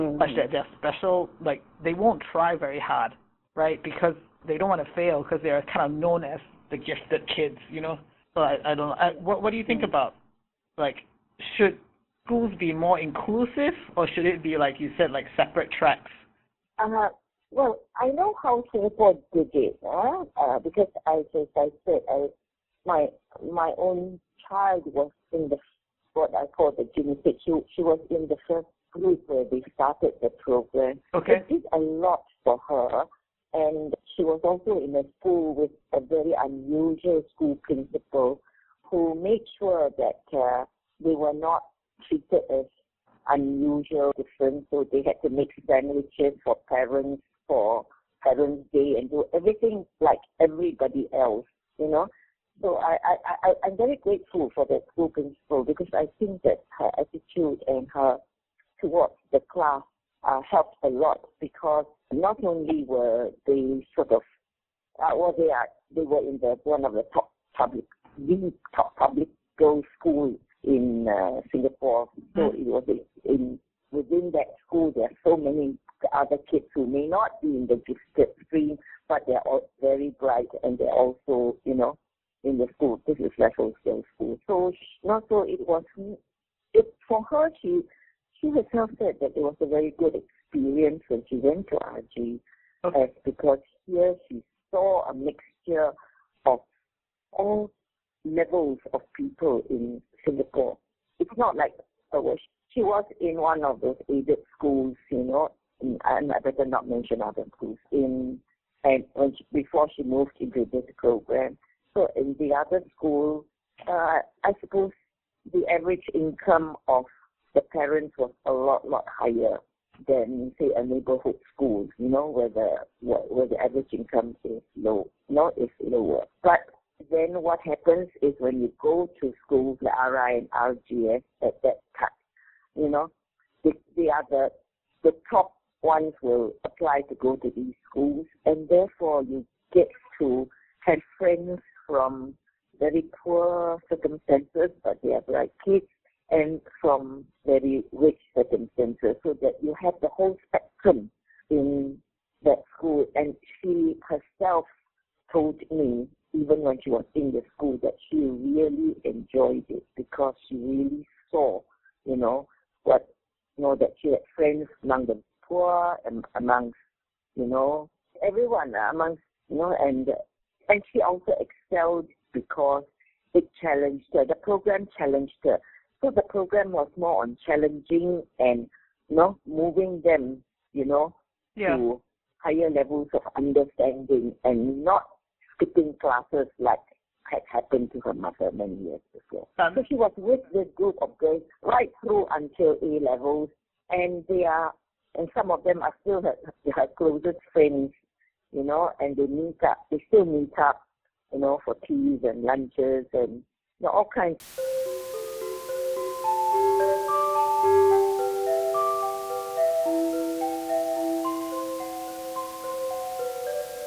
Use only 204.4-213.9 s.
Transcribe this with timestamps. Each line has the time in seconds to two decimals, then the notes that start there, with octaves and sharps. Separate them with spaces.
204.58 C5
204.86 F#4
205.14 A4
205.41 F#4
205.69 C5
205.96 F#4
206.24 A5
206.53 G4
206.80 D5
207.08 D6
207.35 A5
207.63 G4
207.91 G5
208.19 B4
208.47 E5
208.74 D6
209.02 G5
209.30 B4
209.57 E5
209.86 E4
210.13 B4
210.41 G5
210.69 E5
210.96 E4
211.25 C6
211.52 C5
211.80 F#5
212.08 C5
212.36 C6
212.64 C5
212.91 F#5
213.19 B4
213.47 D5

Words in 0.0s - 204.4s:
Mhm. like that they're special, like they won't try very hard, right? Because they don't want to fail because they're kind of known as the gifted kids, you know. So I I don't know. I, what what do you think Mm. about like should schools be more inclusive or should it be like you said like separate tracks? Uh, well, I know how Singapore did it, uh, uh, because as, as I said, I, my my own child was in the what I call the genetic. She, she was in the first group where they started the program. Okay. It did a lot for her, and she was also in a school with a very unusual school principal who made sure that uh, they were not treated as unusual, different. So they had to make sandwiches for parents for Parents' Day and do everything like everybody else, you know. So I, I, I, I'm very grateful for that school principal because I think that her attitude and her towards the class uh, helped a lot because not only were they sort of, uh, well, they are, they were in the one of the top public, the top public girls' school in uh, Singapore. So Mm. it was in, in within that school. There are so many other kids who may not be in the gifted stream, but they're all very bright and they're also, you know, in the school. This is Raffles Girls' School. So sh- not so it was. It for her. She she herself said that it was a very good experience when she went to RG, Okay. as because here she saw a mixture of all levels of people in Singapore. It's not like uh, she was in one of those aided schools, you know, and I better not mention other schools in and when she, before she moved into this program. So in the other school, uh, I suppose the average income of the parents was a lot, lot higher than say a neighborhood school, you know, where the where, the average income is low, no, is lower. But then what happens is when you go to schools like RI and RGS at that time, you know, the, the other the top ones will apply to go to these schools, and therefore you get to have friends from very poor circumstances, but they are bright kids, and from very rich circumstances, so that you have the whole spectrum in that school. And she herself told me, even when she was in the school, that she really enjoyed it because she really saw, you know, what, you know, that she had friends among the poor and amongst, you know, everyone amongst, you know, and and she also excelled because it challenged her. The program challenged her. So the program was more on challenging and, you know, moving them, you know, Yeah. to higher levels of understanding and not skipping classes like had happened to her mother many years before. Um, So she was with this group of girls right through until A levels, and they are, and some of them are still her, her closest friends, you know, and they meet up, they still meet up, you know, for teas and lunches and you know, all kinds